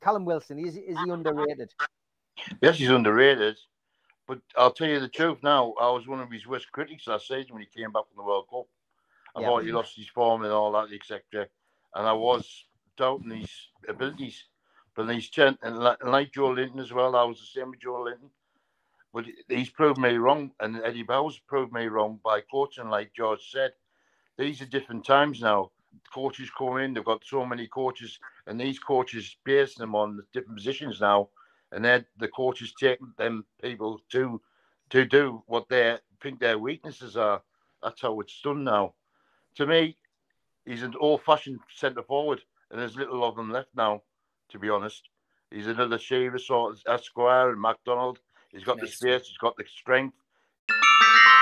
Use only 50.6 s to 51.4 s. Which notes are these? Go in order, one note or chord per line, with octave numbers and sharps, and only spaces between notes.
F6 A6 E7
D6 E6 C#7 D7 F7
D#6 G6 A6 B6
F6 G6 A#6 C7 F#7
C6 E6 G7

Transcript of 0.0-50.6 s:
Callum Wilson, is, is he underrated? Yes, he's underrated. But I'll tell you the truth now, I was one of his worst critics last season when he came back from the World Cup. I yeah. thought he lost his form and all that, etc. And I was doubting his abilities. But he's and like Joelinton as well. I was the same with Joelinton. But he's proved me wrong, and Eddie Bowers proved me wrong by coaching, like George said. These are different times now. Coaches come in, they've got so many coaches, and these coaches base them on different positions now. And then the coaches take them people to to do what they think their weaknesses are. That's how it's done now. To me, he's an old-fashioned centre forward, and there's little of them left now. To be honest, he's another Shearer sort of Esquire and McDonald. He's got the space, he's got the strength.